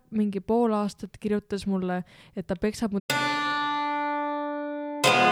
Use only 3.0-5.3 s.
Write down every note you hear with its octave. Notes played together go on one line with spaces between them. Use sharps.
D4
F3 G#3 B3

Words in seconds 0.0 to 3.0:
mingi pool aastat kirjutas mulle, et ta peksab mu